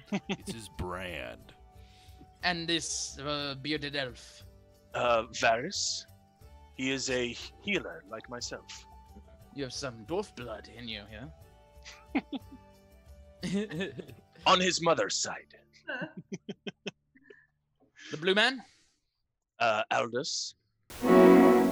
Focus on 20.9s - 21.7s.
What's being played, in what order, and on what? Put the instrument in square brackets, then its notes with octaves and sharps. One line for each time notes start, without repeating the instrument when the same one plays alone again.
[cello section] F#3 A#3 B3 C#4 E4 F#4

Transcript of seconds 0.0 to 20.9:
it's his brand. And this uh, bearded elf. Uh, Varus. He is a healer like myself. You have some dwarf blood in you, yeah? On his mother's side. The blue man? Uh, Aldous.